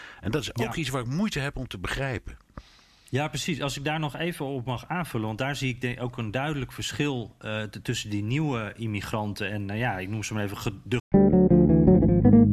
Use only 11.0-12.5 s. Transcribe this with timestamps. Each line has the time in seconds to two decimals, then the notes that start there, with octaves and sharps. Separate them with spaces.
11.14 D2 G3
11.33 F#3
11.50 D2 F3
11.69 E3
11.87 G#1 F#3
11.94 F3
12.02 E3
12.09 F3
12.24 G#2 B3
12.33 A#3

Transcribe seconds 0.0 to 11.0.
En dat is ook ja. iets waar ik moeite heb om te begrijpen. Ja, precies. Als ik daar nog even op mag aanvullen, want daar zie ik ook een duidelijk verschil uh, tussen die nieuwe immigranten en, uh, ja, ik noem ze maar even de